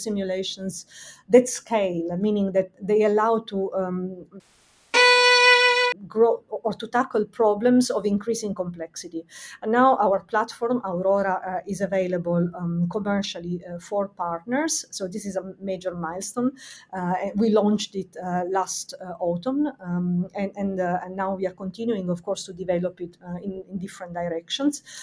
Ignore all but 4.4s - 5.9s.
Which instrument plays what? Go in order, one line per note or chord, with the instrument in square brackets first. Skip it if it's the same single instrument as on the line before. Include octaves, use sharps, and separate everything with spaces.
[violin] B4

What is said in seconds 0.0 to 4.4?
simulations that scale, meaning that they allow to um,